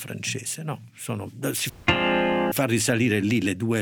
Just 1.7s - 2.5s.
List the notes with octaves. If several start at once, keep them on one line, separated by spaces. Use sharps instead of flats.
F3 G#3 C4 D4 F4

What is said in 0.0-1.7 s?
francese, no? Sono, si